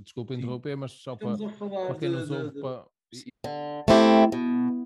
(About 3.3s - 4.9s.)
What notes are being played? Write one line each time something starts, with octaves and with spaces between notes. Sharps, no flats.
D3
A3 C4 E4 G4
B2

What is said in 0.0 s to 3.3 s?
Desculpa interromper, mas só para, para quem nos ouve, para, Sim.